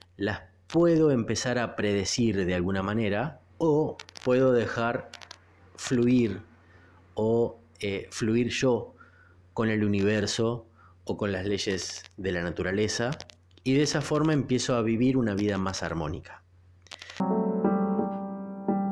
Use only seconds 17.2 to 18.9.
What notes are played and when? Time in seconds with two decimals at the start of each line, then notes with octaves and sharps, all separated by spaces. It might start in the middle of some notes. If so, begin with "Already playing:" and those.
Already playing: F#3 G3 C4
17.31 A3
17.64 G3
17.99 G3
18.68 G3